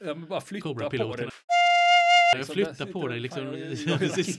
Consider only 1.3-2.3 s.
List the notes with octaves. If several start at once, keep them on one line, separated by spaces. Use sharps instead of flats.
F5